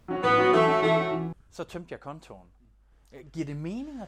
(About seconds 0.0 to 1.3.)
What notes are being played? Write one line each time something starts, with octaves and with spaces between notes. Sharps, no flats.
F#3 C#4 F#4
A2 B3
F#3 C#4 F#4
E3 A3
C#4 F#4
E3 A3
C#4 F#4
E3